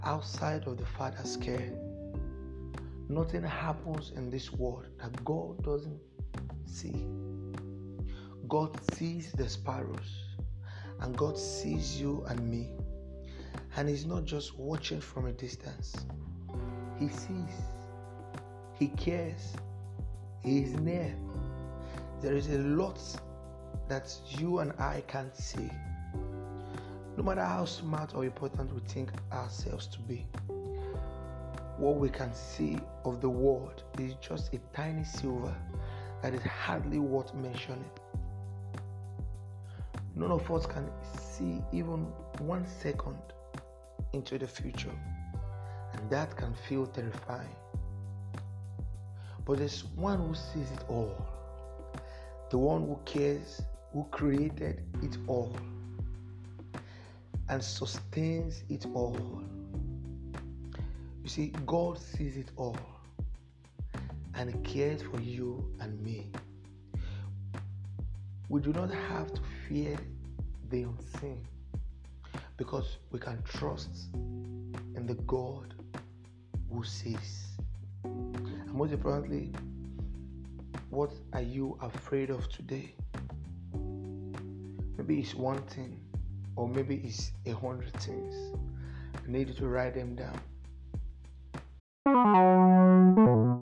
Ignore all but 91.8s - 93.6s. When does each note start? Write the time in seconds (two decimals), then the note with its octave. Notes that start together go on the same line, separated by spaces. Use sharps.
92.06 C#4
92.14 B3
92.24 G#3
92.34 F#3
93.17 A3
93.26 B2
93.35 A2
93.44 B2